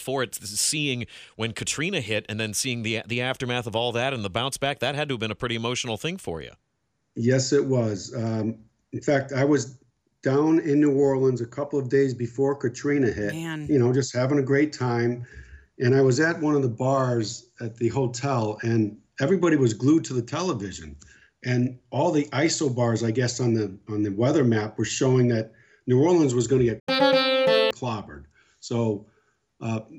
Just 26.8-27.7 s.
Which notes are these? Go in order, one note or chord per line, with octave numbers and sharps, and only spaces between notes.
C4
C#4
C4
A3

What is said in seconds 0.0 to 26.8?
for it, seeing when Katrina hit and then seeing the the aftermath of all that and the bounce back, that had to have been a pretty emotional thing for you. Yes, it was. Um, in fact, I was down in New Orleans a couple of days before Katrina hit. Man. You know, just having a great time. And I was at one of the bars at the hotel, and everybody was glued to the television. And all the isobars, I guess, on the on the weather map were showing that New Orleans was going to get